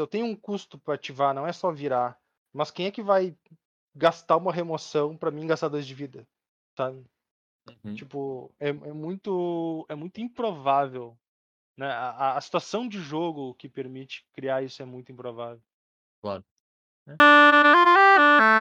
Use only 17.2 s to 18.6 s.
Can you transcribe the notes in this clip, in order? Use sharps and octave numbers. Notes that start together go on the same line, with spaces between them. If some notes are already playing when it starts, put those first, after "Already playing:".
Already playing: D4
D4
D4
F4
F4
G4
D4
A3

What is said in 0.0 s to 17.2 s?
eu tenho um custo pra ativar, não é só virar. Mas quem é que vai gastar uma remoção pra mim gastar dois de vida? Sabe? Uhum. Tipo, é, é muito é muito improvável. Né? A, a- situação de jogo que permite criar isso é muito improvável. É,